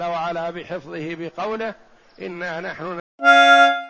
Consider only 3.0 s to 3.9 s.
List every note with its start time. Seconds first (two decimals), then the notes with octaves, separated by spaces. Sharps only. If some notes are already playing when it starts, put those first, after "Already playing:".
3.22 C#4 F5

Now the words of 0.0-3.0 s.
وعلا بحفظه بقوله إنا نحن